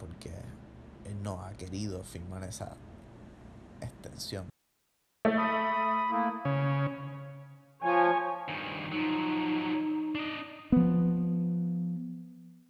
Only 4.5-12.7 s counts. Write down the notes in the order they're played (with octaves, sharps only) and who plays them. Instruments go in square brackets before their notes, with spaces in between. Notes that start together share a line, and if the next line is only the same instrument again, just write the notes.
[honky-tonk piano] A3
[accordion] B5 D#6
A3 A#3 E4
[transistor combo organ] C#3
[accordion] F3 [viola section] C#5 G#5
[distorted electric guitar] G2 D#3
[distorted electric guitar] F3 F#3 [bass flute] D#4
[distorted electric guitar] D4 D#5
[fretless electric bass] F3 B3